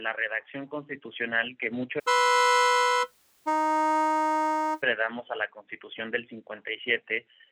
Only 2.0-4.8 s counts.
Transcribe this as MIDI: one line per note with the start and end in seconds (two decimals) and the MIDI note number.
2.07 3.02 71
2.07 3.02 84
2.07 3.02 88
3.47 4.74 63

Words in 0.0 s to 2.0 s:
la redacción constitucional, que mucho